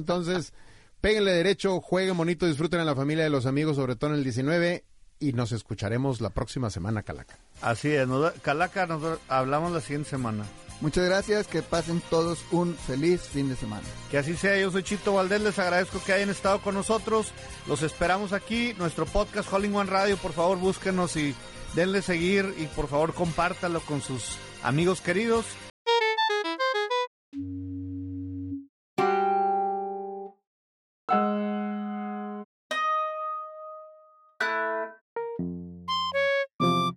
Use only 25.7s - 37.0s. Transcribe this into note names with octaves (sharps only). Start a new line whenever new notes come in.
A#4
A4
A5
G#4
E4
C5
G#4
B4
F#2
G3 G#3 F#4 G4
G#3 F#5 E6
D#5
A3 E4 F#6
A#4
F2
C6
C#5
E2 C3 F3 D6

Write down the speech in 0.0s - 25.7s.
Entonces, péguenle derecho, jueguen bonito, disfruten a la familia de los amigos, sobre todo en el 19, y nos escucharemos la próxima semana, Calaca. Así es. nos- Calaca, nos hablamos la siguiente semana. Muchas gracias, que pasen todos un feliz fin de semana. Que así sea, yo soy Chito Valdés, les agradezco que hayan estado con nosotros, los esperamos aquí, nuestro podcast Holling One Radio, por favor búsquenos y denle seguir y por favor compártalo con sus amigos queridos,